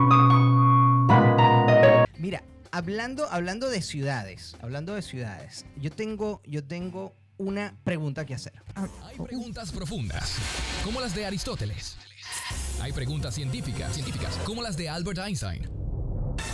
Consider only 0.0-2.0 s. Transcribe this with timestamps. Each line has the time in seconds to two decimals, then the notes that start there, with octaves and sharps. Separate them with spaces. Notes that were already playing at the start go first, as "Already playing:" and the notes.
Already playing: B2 C#4 B5 C#6
0.11 D#6
0.30 C#6
1.09 A#2 G#3 B3 B5
1.38 A#5
1.68 D#5
1.83 C#5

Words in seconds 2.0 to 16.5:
Mira, hablando, hablando de ciudades, hablando de ciudades, yo tengo, yo tengo una pregunta que hacer. Hay preguntas profundas, como las de Aristóteles. Hay preguntas científicas, científicas, como las de Albert Einstein.